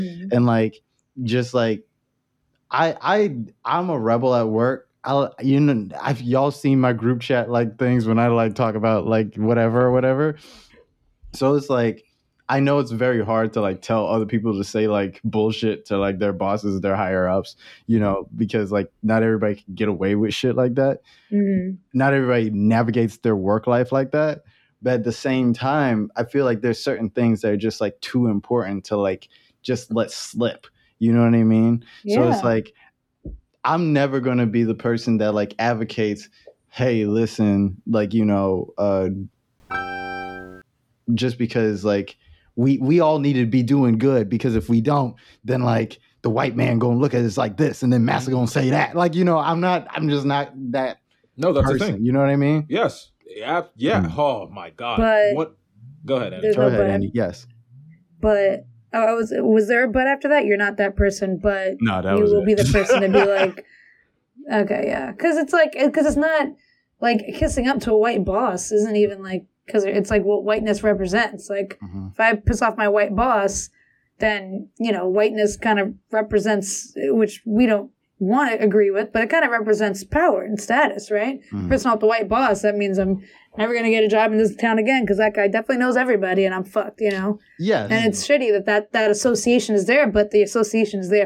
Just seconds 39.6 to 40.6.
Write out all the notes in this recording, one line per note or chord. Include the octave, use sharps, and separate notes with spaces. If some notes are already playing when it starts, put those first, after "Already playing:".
F#2 G5 E6 G6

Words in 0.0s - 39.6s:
Mhm. and like just like I I I'm a rebel at work. I you know I've y'all seen my group chat like things when I like talk about like whatever or whatever. So it's like I know it's very hard to like tell other people to say like bullshit to like their bosses, their higher ups, you know, because like not everybody can get away with shit like that. Mhm. not everybody navigates their work life like that. But at the same time i feel like there's certain things that are just like too important to like just let slip. You know what i mean? So it's like i'm never going to be the person that like advocates hey listen like you know uh